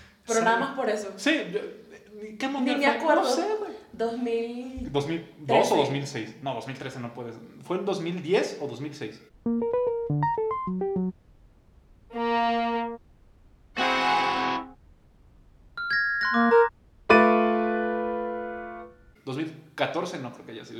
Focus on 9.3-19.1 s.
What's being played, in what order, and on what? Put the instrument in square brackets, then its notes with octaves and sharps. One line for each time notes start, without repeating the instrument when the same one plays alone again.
[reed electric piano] A#3
A#4
B4
A#4
D3
A#5
A4
C6
F#3
G4
F#3
[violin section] A#3
[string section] C4 G#4 F#5 [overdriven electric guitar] E4 F#4
[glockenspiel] F6
G#6 A#6
C6 F#6 A#6
[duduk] A#3 [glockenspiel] D6
[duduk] A#4 [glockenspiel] A#5
[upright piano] A3 F4 B4 D6 A6 D#7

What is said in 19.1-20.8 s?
2014 no creo que haya sido.